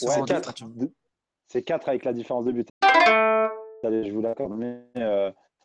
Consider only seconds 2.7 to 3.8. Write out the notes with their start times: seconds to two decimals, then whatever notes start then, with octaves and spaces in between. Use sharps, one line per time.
2.82 G4
2.88 C4
2.94 E4
3.00 F4
3.06 A3